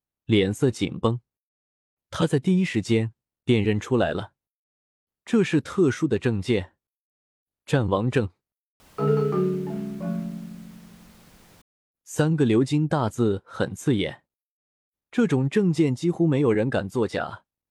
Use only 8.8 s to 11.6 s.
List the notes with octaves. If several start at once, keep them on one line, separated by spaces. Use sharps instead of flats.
D3 G#3 C#4 G#4
A4
G#4
F#3 C#4 F#4
G#3 C#4
F3 A3 C#4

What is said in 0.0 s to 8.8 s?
脸色紧绷。他在第一时间辨认出来了，这是特殊的证件——战王证。